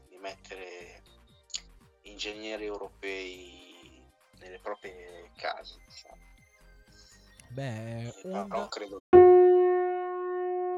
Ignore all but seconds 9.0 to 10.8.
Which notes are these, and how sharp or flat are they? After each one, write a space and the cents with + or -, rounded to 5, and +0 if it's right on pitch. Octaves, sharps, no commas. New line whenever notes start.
F#4 -40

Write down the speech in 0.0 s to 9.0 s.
di mettere ingegneri europei nelle proprie case. Diciamo. Beh, eh, Honda... però credo